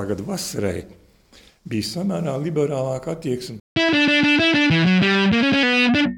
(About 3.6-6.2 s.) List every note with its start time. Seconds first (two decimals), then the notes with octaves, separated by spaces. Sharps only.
3.77 E4
3.93 D4
4.08 D4
4.23 D4
4.40 E4
4.54 D4
4.70 E3
4.86 F#3
5.02 G3
5.32 A#3
5.42 C#4
5.53 C#4
5.63 B3
5.95 D4